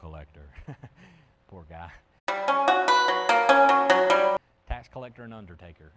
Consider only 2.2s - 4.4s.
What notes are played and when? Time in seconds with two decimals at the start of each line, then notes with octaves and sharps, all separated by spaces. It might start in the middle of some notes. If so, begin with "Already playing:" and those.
2.28 G3
2.48 C#4
2.68 F#4
2.88 B4
3.08 F#3
3.29 A#3
3.49 C#4
3.69 F#3
3.90 F#3
4.10 G3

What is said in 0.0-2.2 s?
collector. Poor guy.